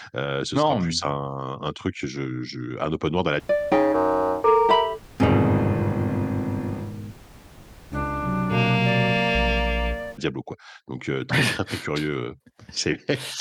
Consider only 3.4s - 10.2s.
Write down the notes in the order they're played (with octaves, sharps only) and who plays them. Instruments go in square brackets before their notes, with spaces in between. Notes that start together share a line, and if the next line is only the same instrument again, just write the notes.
[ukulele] D5
[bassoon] C#3 [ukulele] D#4 G#4 G5
[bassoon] F#2
[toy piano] A4 [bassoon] A#4
[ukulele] G4 E5 B5
[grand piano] G1 F2 [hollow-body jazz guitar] G#2 B2 D#3
[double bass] C#2 [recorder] D4
[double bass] C3 F#3
[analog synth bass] B2 [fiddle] A#3
[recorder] D5
[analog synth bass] A#1